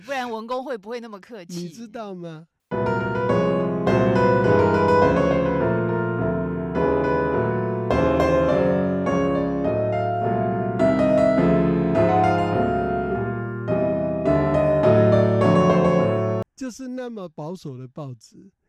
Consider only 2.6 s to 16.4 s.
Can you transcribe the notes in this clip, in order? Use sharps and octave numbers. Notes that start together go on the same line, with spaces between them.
C2 A#2 F#3 B4
A#4
A#4
B4
C2 C3 F3 G#3 C#5
C2 A#2 F#3 C5
B4
G2 E3 G#3 B4
A#4
B4
B4
D2 C#3 F3 C5
C#5
C5
B4
A#2 F3 A3 A#4
A#4
D2 C3 F3 A3
D#2 C#3 E3 G#3 B4
B4
A#2 F#3 A3
D#2 C#3 E3 C5
C5
F#2 C#3 F#3 D5
C#2 C#3 F3 C#5
D5
A2 F#3 A3 D#5
F5
C2 A#2 F#3 A3
C2 C3 D#3 E5
D#5
E5
D2 C#3 F3 A3
G#2 F3 G#3 E5
F#5
F5
F5
C#2 B2 F#3 A3
A#2 G3
E2 C3 E3 G3 D#5
D#2 D3 G3 E5
D#5
A2 F#3 A3 D#5
D5
F2 D3 F#3 A3 C#5
C#5
C5
C#5
A2 F#3 A3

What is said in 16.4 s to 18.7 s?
就是那么保守的报纸，